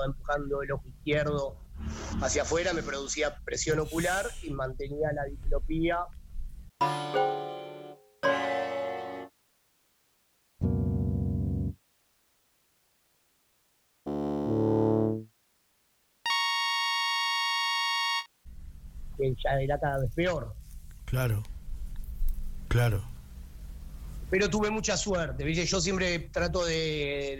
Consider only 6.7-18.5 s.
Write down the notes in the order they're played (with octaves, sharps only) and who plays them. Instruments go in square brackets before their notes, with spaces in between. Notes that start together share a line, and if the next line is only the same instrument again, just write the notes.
[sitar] D3 F#3 F4 [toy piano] B5
[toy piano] G#4 C5 G5
[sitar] F#2 A#2 A3 [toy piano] C#5 D5 C6
[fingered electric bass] C#2 F#2 B2 A#3
[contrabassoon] D2
[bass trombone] A2
[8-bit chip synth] A#5 C#6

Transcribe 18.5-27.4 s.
que ya era cada vez peor. Claro. Claro. Pero tuve mucha suerte, ¿viste? Yo siempre trato de,